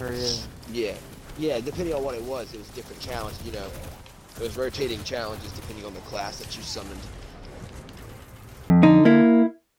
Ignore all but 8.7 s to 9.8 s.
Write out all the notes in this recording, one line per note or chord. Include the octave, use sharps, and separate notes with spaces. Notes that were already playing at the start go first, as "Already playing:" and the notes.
Already playing: F2
D3 D#4
A#3 E4